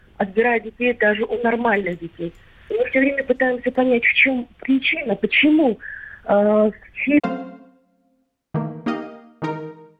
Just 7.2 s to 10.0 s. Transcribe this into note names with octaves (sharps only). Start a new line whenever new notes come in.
F#3 A3 C4 C#4 C5 F5
D#3 E3 A3 A#3
A#3 D#4 G4 D#5 F5
D#3 E3 G#3 D#4 A#4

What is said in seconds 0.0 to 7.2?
отбирает детей даже у нормальных детей. И мы все время пытаемся понять, в чем причина, почему, а, в чьей